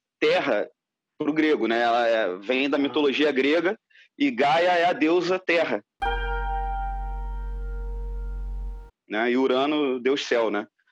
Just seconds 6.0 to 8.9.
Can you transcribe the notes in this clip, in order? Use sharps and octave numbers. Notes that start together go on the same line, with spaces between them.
F#1 A#4 G5